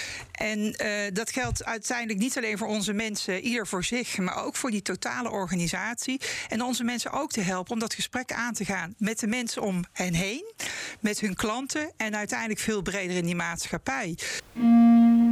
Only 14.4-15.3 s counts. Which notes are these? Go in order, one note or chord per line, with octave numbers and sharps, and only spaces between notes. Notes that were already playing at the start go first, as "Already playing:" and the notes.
A#3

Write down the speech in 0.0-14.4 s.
En uh, dat geldt uiteindelijk niet alleen voor onze mensen, ieder voor zich, maar ook voor die totale organisatie. En onze mensen ook te helpen om dat gesprek aan te gaan met de mensen om hen heen, met hun klanten en uiteindelijk veel breder in die maatschappij.